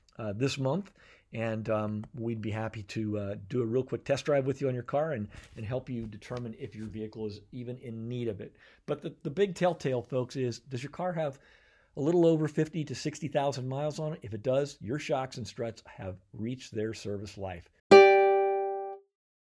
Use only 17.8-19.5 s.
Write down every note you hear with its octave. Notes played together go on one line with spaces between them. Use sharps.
G4 D5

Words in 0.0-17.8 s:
uh, this month, and um, we'd be happy to uh, do a real quick test drive with you on your car and, and help you determine if your vehicle is even in need of it. But the, the big telltale, folks, is does your car have a little over 50 to 60,000 miles on it? If it does, your shocks and struts have reached their service life.